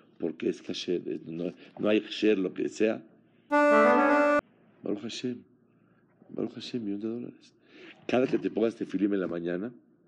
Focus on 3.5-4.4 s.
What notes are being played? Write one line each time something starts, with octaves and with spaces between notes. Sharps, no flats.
D4
A3
B3
C#4
D4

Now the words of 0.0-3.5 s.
porque es kasher, no, no hay kasher, lo que sea,